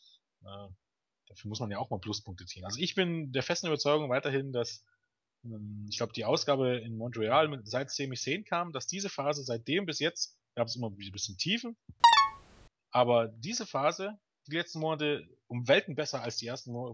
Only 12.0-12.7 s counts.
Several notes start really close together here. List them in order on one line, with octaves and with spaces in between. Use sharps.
A#5 A#6 A5 C#6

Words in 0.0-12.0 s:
äh, dafür muss man ja auch mal Pluspunkte ziehen. Also ich bin der festen Überzeugung weiterhin, dass ähm, ich glaube, die Ausgabe in Montreal, seitdem ich sehen kam, dass diese Phase seitdem bis jetzt gab es immer ein bisschen Tiefen,